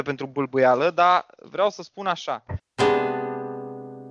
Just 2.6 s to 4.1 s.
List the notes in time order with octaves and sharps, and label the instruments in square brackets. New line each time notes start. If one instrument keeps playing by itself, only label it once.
[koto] C3 G#3 B3 D4